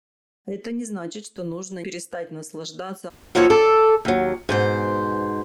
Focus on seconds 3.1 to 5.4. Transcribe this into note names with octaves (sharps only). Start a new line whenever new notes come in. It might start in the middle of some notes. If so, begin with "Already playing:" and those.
D#3 F3 F#3 A#3 A4 C#5
A4 D5
D#2 F#3
G#2 B2 C5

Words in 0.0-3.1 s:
Это не значит, что нужно перестать наслаждаться.